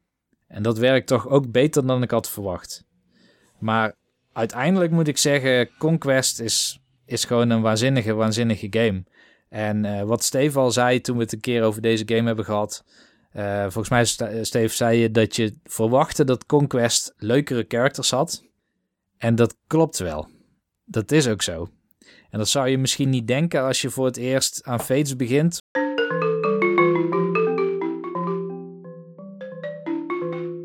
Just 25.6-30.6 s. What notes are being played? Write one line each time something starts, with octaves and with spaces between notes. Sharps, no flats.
D4 C5
A#4
E3
A4
G3 A4
F4
E3 F4
E4
F3 G4
A4
C4
G4
C4 E4
F4
F3
G4
C4
E3
G3
C5
E3
D5
D4 E4
F4
E3
F4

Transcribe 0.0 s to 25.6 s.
En dat werkt toch ook beter dan ik had verwacht. Maar uiteindelijk moet ik zeggen, Conquest is, is gewoon een waanzinnige, waanzinnige game. En eh, wat Steve al zei toen we het een keer over deze game hebben gehad. eh, volgens mij, Steve, zei je dat je verwachtte dat Conquest leukere characters had. En dat klopt wel. Dat is ook zo. En dat zou je misschien niet denken als je voor het eerst aan Fates begint.